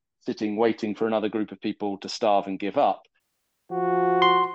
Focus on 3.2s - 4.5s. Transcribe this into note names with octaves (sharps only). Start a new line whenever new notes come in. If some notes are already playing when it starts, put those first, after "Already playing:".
F3 F#4
C6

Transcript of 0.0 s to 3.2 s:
sitting waiting for another group of people to starve and give up,